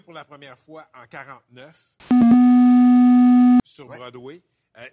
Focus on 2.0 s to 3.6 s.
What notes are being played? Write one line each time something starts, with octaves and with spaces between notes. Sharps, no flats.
B3
A#3
B3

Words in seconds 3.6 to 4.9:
sur Ouais. Broadway. Euh,